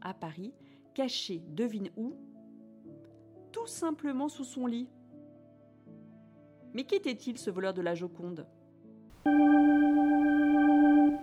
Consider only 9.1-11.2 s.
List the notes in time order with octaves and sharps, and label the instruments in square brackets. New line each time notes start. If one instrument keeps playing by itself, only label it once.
[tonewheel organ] D4 G5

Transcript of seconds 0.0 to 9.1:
à Paris, caché, devine où? Tout simplement sous son lit. Mais qu'était-il ce voleur de la Joconde?